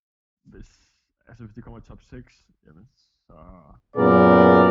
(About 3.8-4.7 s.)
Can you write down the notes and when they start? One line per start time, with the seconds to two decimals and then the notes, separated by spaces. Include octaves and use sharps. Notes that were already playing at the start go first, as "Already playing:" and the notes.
3.97 F#2 A#2 B3 G#4 A#4 D5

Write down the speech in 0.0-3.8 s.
hvis, altså hvis det kommer i top 6, jamen, så